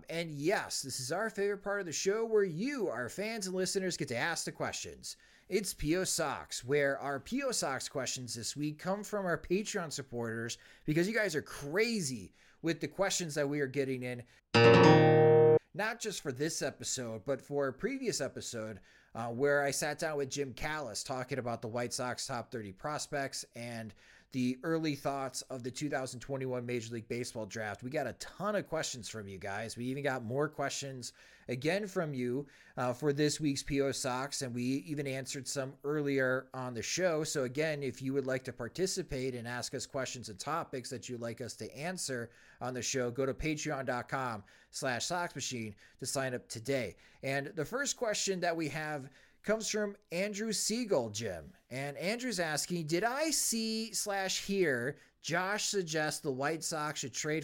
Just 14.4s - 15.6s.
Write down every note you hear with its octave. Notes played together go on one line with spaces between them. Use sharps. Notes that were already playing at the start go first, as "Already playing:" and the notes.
A#2
F#2
F2
D#3